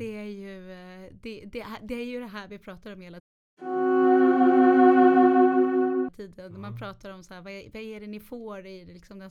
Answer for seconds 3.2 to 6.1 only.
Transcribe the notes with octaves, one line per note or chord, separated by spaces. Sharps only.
C4 F#4